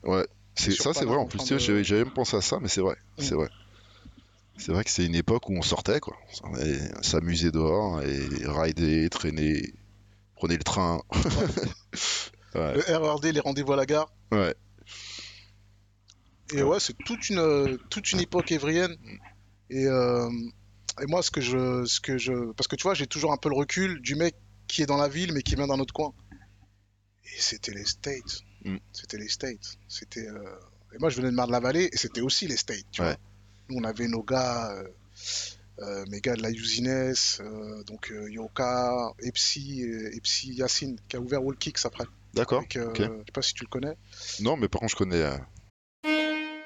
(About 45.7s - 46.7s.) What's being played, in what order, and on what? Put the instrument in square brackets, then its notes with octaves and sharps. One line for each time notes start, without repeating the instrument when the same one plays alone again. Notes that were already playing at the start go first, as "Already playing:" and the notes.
[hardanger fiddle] D#4